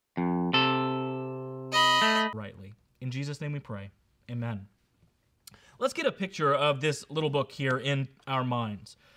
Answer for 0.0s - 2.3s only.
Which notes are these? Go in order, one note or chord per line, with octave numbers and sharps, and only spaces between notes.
F2
C3 A4
D#5 B5
A3